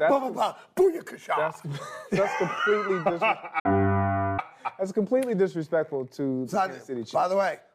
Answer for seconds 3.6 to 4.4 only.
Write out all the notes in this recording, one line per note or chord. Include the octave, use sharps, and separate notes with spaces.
G2